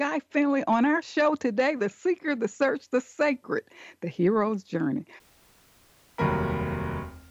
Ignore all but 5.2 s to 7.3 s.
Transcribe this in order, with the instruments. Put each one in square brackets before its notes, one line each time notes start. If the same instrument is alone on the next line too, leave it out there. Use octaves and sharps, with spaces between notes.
[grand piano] F1 D#2 F#3 G3 A#4 B5